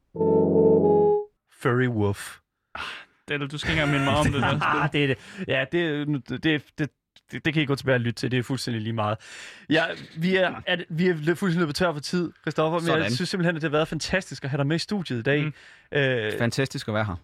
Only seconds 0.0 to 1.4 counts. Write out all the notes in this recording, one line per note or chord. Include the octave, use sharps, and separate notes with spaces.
F#2 E3 G#3 A4
A4
G#4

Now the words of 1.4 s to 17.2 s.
Furry Wolf. Det, eller, du skal ikke engang minde mig om det. Der ah, det er det. Ja, det, det, det, det, det, kan I gå tilbage og lytte til. Det er fuldstændig lige meget. Ja, vi er, er, vi er fuldstændig løbet tør for tid, Christoffer, men jeg Sådan. synes simpelthen, at det har været fantastisk at have dig med i studiet i dag. Mm. Øh, Fantastisk at være her.